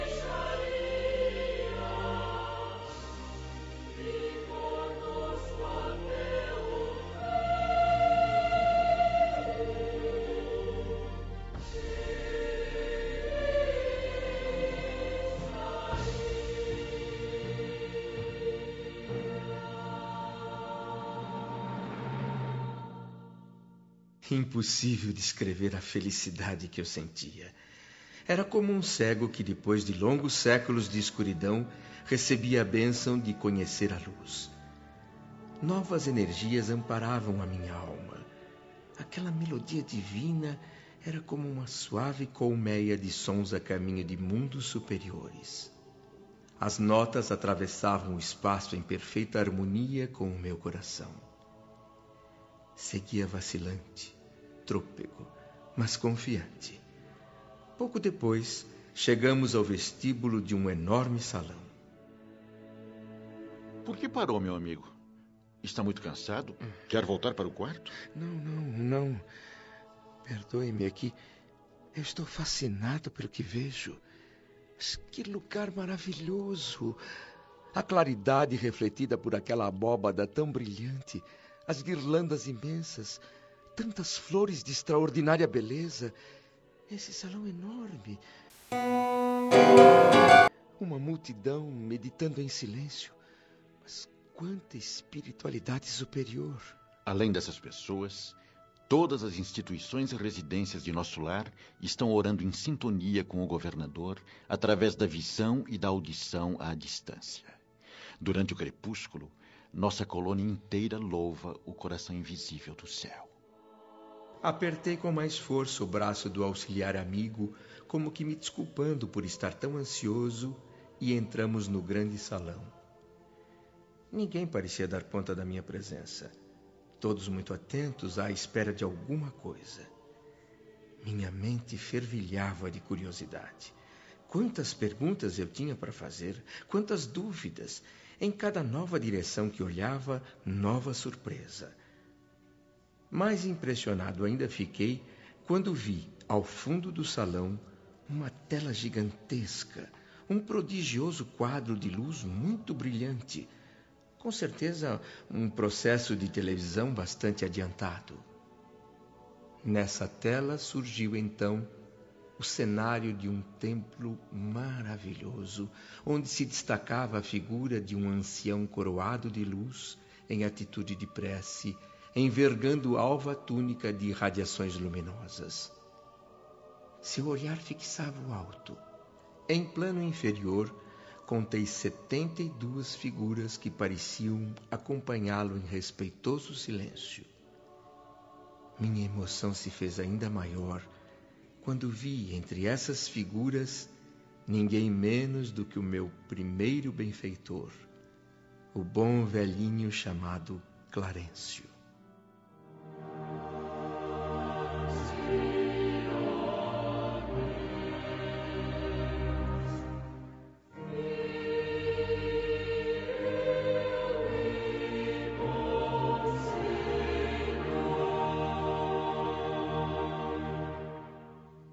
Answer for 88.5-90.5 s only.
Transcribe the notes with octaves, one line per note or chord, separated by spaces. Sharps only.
B3
C3 D#3 F3 G3 G#3 B3
F#2 B2 D3 F3
G2 F3 D4 G#4 C#5 D5
D5 F5 F#5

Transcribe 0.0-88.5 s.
Impossível descrever a felicidade que eu sentia. Era como um cego que, depois de longos séculos de escuridão, recebia a bênção de conhecer a luz. Novas energias amparavam a minha alma. Aquela melodia divina era como uma suave colmeia de sons a caminho de mundos superiores. As notas atravessavam o espaço em perfeita harmonia com o meu coração. Seguia vacilante, trôpego, mas confiante. Pouco depois, chegamos ao vestíbulo de um enorme salão. Por que parou, meu amigo? Está muito cansado? Quer voltar para o quarto? Não, não, não. Perdoe-me aqui. Eu estou fascinado pelo que vejo. Que lugar maravilhoso! A claridade refletida por aquela abóbada tão brilhante, as guirlandas imensas, tantas flores de extraordinária beleza. Esse salão enorme,